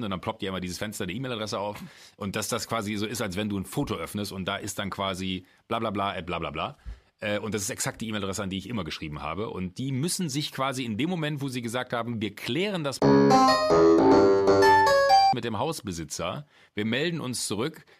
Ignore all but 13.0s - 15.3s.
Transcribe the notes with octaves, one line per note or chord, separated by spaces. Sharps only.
C#2
C4
D#5
E2
A1
G2
G2
A5
C#5
G5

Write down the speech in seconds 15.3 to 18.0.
mit dem Hausbesitzer, wir melden uns zurück,